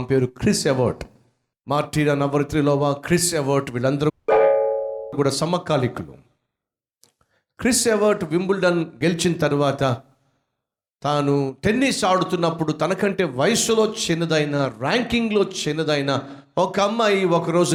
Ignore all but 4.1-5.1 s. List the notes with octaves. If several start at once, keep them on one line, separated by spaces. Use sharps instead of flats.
A4 C5 C#5 D#5 F#5 G#5